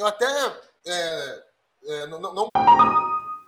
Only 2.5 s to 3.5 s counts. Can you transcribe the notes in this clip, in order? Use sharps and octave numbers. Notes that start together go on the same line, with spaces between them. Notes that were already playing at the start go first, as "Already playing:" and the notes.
G5
A#5
D#6